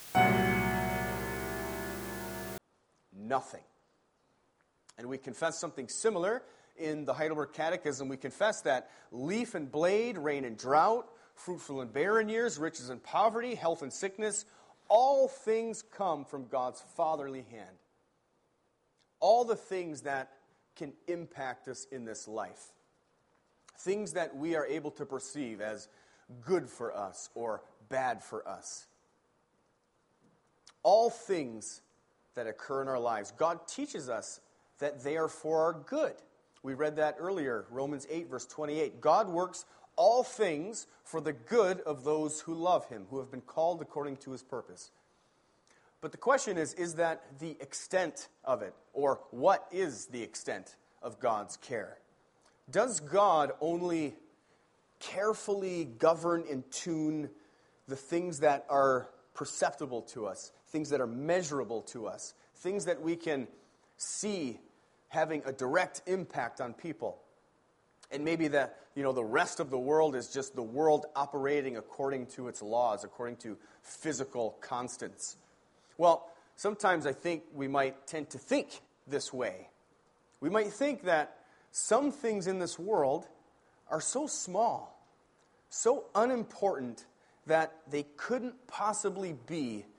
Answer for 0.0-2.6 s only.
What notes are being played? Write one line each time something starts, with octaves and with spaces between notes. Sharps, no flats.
C2 A#2 F#3 F#5